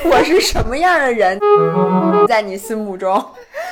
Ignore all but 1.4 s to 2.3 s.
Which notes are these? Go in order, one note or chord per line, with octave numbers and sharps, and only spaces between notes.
G#4
E3
F#3
F#3
E4
G#4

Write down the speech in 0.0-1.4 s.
我是什么样的人？